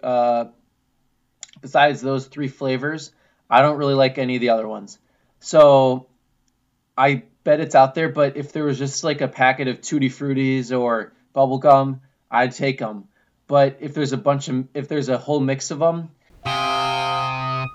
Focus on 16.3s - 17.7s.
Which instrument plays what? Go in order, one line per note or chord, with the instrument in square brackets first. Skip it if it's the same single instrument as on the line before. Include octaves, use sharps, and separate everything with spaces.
[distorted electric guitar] C3 [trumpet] F5 [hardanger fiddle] G5 G#5 [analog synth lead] D#6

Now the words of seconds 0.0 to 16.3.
Uh, besides those three flavors, I don't really like any of the other ones. So I bet it's out there, but if there was just like a packet of tutti fruities or bubble gum, I'd take them. But if there's a bunch of if there's a whole mix of them,